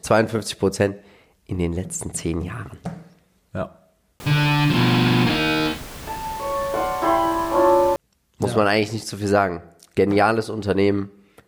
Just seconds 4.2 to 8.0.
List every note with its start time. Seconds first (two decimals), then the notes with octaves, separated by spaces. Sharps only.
4.26 D3
4.70 B2 F3
5.26 A#3 D#4
6.07 A5
6.39 C#5
6.74 D5 F5 F#5 C6
7.02 E4 G4 B5 C6
7.51 C#4 D4 F4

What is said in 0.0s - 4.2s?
52% in den letzten 10 Jahren. Ja.